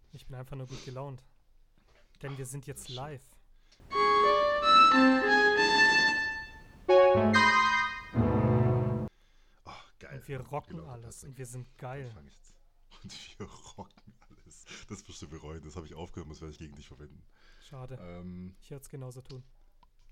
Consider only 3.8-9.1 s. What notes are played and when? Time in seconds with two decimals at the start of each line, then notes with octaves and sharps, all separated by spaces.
3.94 G#4 C#6
4.26 D5
4.64 E6
4.92 C4 A5
5.23 G#4 G#5
5.58 A5
6.88 F#4 C#5 G#5
7.14 G#2 A3
7.33 B5 C6 D#6 G6 A#6 C7
8.13 D2 G#2 B2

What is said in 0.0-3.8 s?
Ich bin einfach nur gut gelaunt. Denn wir sind jetzt live.